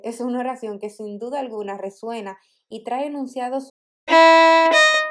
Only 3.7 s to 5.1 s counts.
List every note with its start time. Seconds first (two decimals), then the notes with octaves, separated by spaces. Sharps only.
4.09 E4
4.73 D#5